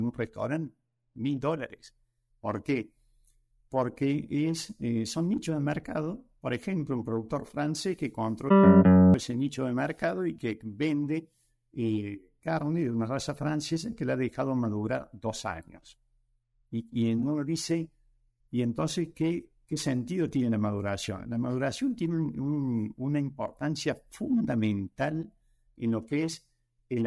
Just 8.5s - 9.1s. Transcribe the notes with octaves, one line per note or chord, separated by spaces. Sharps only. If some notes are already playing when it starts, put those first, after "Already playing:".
Already playing: G3
F#2
F#2